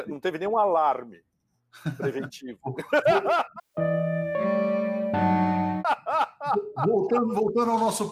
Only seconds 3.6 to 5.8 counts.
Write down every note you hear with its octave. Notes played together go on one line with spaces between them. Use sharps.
E3 D5 D#5
G3 A3 C#5
G2 F#3 D#4 F#5 A5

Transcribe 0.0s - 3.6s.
não teve nenhum alarme preventivo.